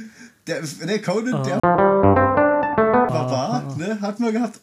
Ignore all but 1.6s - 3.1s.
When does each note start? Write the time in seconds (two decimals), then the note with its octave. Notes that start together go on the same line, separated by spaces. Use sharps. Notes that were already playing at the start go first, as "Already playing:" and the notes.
1.63 F3
1.78 G3
2.03 G2
2.16 C4
2.37 D4
2.63 A5
2.78 A3
2.94 B3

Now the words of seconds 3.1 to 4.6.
Barbar, ne, hat man gehabt.